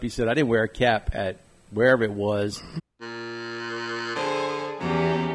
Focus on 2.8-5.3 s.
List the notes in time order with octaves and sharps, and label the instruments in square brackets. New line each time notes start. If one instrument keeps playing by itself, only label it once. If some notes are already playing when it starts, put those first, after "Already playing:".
[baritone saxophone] A#2
[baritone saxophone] D3 [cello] G#4 C5
[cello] E2 E3 [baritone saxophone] F#3 [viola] C#4 G4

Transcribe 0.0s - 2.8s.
He said I didn't wear a cap at wherever it was